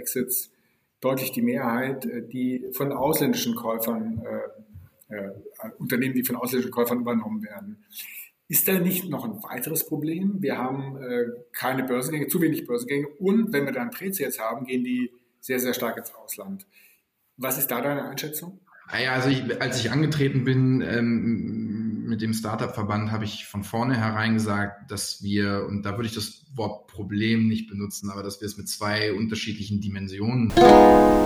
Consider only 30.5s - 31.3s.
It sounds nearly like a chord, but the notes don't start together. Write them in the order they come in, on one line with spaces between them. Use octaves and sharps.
F4 B3 G#3 D#4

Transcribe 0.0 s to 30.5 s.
Exits, deutlich die Mehrheit, äh, die von ausländischen Käufern, äh, äh, Unternehmen, die von ausländischen Käufern übernommen werden. Ist da nicht noch ein weiteres Problem? Wir haben äh, keine Börsengänge, zu wenig Börsengänge und wenn wir dann Trades haben, gehen die sehr, sehr stark ins Ausland. Was ist da deine Einschätzung? Ah ja, also ich, als ich angetreten bin, ähm, mit dem Startup-Verband habe ich von vornherein gesagt, dass wir, und da würde ich das Wort Problem nicht benutzen, aber dass wir es mit zwei unterschiedlichen Dimensionen